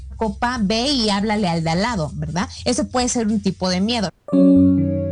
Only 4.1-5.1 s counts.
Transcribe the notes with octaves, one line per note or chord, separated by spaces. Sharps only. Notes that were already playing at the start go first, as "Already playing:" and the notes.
D5
F#3 C#4 C#5
F#2
D#3